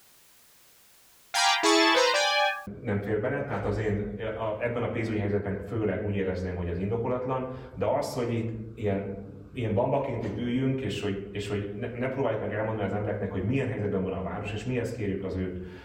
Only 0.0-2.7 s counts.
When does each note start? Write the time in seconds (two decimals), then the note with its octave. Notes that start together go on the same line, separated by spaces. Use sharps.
1.34 F5 G5 G#5 A#5 B5 D6
1.63 E4 G#4 A5 C#6 A6
1.94 B4 C5 A#5
2.14 D5 G5 G#5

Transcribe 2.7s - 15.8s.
nem fér bele, tehát az én a, ebben a pénzügyi helyzetben főleg úgy érezném, hogy ez indokolatlan, de az, hogy itt ilyen ilyen bambaként itt üljünk, és hogy, és hogy ne, ne próbáljuk meg elmondani az embereknek, hogy milyen helyzetben van a város, és mihez kérjük az ő